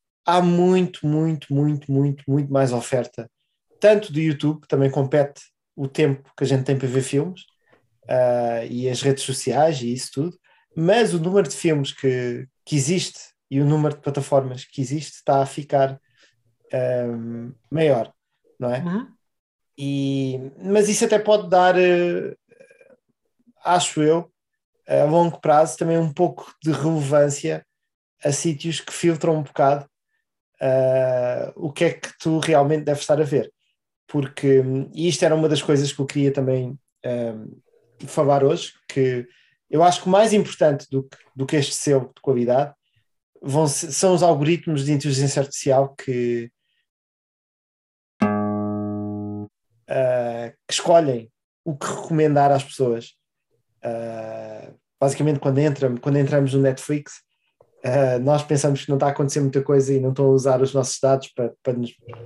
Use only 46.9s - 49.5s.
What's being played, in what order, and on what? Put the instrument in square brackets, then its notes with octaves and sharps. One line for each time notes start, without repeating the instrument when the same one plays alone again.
[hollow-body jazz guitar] G#2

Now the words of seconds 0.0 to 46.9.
há muito, muito, muito, muito, muito mais oferta, tanto do YouTube, que também compete o tempo que a gente tem para ver filmes, ah, e as redes sociais e isso tudo, mas o número de filmes que, que existe e o número de plataformas que existe está a ficar ahm, maior, não é? Uhum. E, mas isso até pode dar, eh, acho eu, a longo prazo também um pouco de relevância a sítios que filtram um bocado ah, o que é que tu realmente deves estar a ver. Porque hum, e isto era uma das coisas que eu queria também hum, falar hoje, que eu acho que mais importante do que, do que este selo de qualidade vão são os algoritmos de inteligência artificial que,